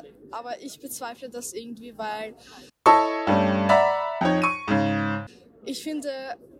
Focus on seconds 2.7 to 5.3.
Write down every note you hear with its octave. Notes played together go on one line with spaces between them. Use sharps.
E4 A4 C#5 D#5 A5 C#6
G2 G3 A3 C#4
D5 E5 F#5 A#5 B5
F2 D#4 C#5
C#6 D#7
G#2 C#3